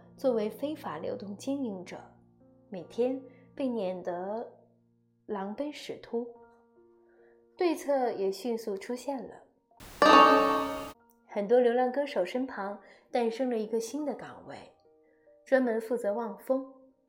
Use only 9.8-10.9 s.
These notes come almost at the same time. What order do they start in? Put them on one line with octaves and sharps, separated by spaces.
D5 D#4 A4 C#4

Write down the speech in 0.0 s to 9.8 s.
作为非法流动经营者，每天被撵得狼狈使突。对策也迅速出现了，